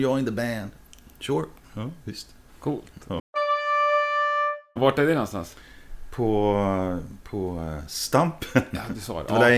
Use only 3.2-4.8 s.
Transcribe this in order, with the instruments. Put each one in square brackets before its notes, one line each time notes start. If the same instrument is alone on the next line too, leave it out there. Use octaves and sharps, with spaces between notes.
[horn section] D5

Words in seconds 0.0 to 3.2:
join the band? Sure. Ja, visst. Coolt. Ja.